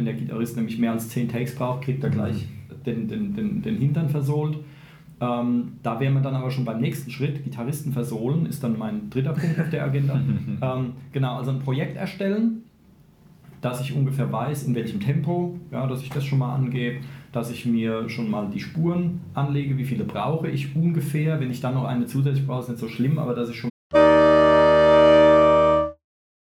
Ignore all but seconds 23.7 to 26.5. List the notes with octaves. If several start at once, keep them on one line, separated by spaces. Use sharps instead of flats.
D#2 D#4 D5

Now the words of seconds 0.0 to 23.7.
Wenn der Gitarrist nämlich mehr als 10 Takes braucht, kriegt er gleich den, den, den, den Hintern versohlt. Ähm, da wären wir dann aber schon beim nächsten Schritt. Gitarristen versohlen ist dann mein dritter Punkt auf der Agenda. ähm, genau, also ein Projekt erstellen, dass ich ungefähr weiß, in welchem Tempo, ja, dass ich das schon mal angebe, dass ich mir schon mal die Spuren anlege, wie viele brauche ich ungefähr. Wenn ich dann noch eine zusätzlich brauche, ist nicht so schlimm, aber dass ich schon